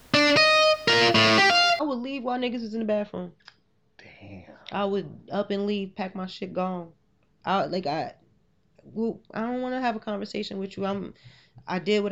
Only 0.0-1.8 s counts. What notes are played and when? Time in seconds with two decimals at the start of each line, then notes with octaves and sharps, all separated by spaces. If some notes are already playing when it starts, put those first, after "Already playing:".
0.14 D4
0.37 D#5
0.88 F4 A#4
1.15 A2
1.38 G4
1.50 F5